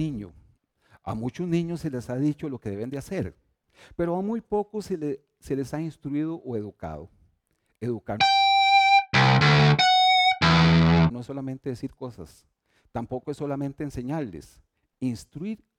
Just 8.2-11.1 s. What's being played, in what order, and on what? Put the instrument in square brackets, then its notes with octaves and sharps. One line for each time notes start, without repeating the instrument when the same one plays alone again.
[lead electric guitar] G5
C2
D2
F#5
E2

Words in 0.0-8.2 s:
niño? A muchos niños se les ha dicho lo que deben de hacer, pero a muy pocos se, se les ha instruido o educado. Educar